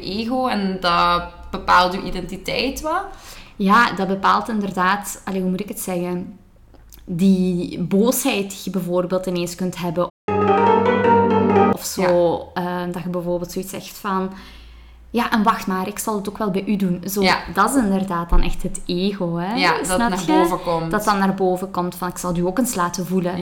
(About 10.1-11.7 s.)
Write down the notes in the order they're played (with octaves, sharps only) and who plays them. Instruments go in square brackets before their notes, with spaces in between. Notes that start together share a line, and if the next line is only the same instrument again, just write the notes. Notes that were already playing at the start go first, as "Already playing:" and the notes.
[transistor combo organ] G2 [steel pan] G#4
[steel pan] G#4
G4
A#4
[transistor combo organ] A#3 [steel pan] A4
[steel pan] B4
[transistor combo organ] G2 [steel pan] A#4
[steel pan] A4
[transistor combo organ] A#3
[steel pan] G#4
G4